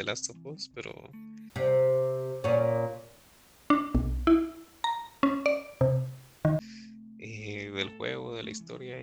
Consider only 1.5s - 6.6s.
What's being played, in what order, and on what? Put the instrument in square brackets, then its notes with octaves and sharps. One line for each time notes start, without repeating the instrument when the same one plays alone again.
[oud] C3
A#2 C#4
[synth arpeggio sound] D4
B1
E4
A#5
C#4
D5
C3
D#3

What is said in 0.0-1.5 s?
Last of Us, pero